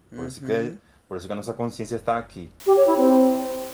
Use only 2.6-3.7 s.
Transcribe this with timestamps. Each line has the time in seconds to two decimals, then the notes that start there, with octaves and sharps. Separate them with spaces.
2.66 G4
2.76 C#5
2.87 E4
2.97 C4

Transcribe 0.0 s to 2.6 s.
Por, isso que, por isso que a nossa consciência está aqui,